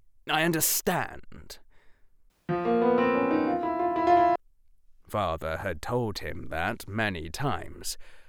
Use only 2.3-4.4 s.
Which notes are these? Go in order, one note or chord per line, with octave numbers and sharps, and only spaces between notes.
F3
A#3
B3
C4
C#4
D#4
F4
E4
F4
E4
F4
E4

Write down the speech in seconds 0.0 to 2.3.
I understand.